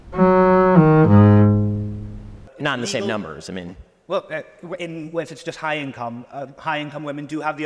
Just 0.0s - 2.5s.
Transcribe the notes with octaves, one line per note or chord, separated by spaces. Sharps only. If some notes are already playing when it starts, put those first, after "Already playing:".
F#3
D#3
G#2